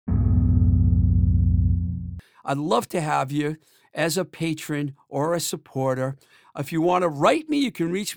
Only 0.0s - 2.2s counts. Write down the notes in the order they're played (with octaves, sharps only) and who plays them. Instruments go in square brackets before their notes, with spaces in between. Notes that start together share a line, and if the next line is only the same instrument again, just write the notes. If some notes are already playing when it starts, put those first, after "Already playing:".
[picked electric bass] B1 F2 G#2 B2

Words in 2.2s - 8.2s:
I'd love to have you as a patron or a supporter. If you want to write me, you can reach